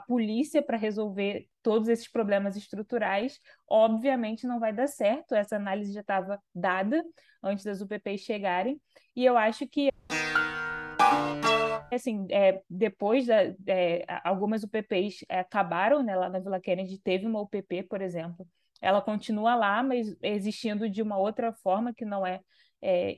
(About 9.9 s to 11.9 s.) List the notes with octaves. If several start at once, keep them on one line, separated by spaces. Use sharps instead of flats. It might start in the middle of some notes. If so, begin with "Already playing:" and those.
D#3 B3
F6 F#6
A#2 B4 G5 G#5 D6
D3
A3 G4 E5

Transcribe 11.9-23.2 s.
assim, é, depois da, é, algumas UPPs é, acabaram, né? Lá na Vila Kennedy teve uma UPP, por exemplo. Ela continua lá, mas existindo de uma outra forma que não é, é